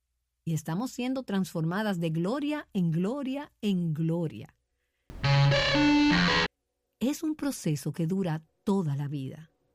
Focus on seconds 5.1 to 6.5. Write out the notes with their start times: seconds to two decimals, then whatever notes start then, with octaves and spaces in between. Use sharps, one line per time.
5.24 C#3
5.52 C#5 D5
5.75 D4
6.11 F2
6.28 G#4 B4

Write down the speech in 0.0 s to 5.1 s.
y estamos siendo transformadas de gloria en gloria en gloria.